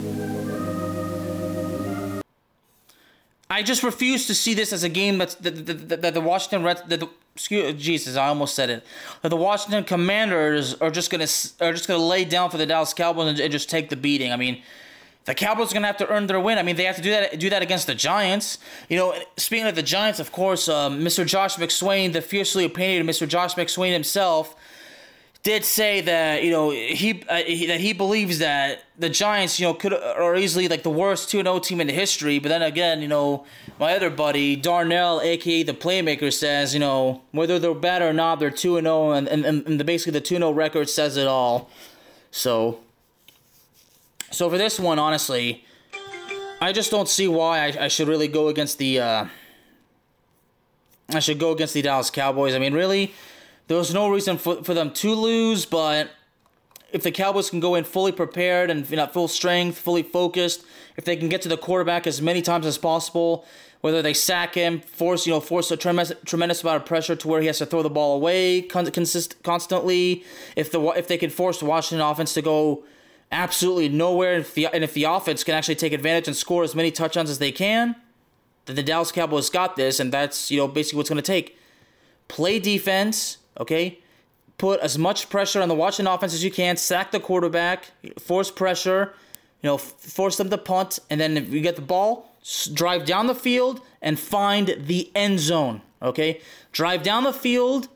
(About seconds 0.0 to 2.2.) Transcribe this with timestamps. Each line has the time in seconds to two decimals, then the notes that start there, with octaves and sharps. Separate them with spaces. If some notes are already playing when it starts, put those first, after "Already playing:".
Already playing: G#2 D#3 G#3 B3
0.14 G5
0.34 C5
0.45 D5
0.54 G2 F3 C4 D#4 D#5
1.15 D#5
1.23 D5
1.31 D#5
1.75 G#2 G3 D4 D#5
1.87 F5
1.98 D#5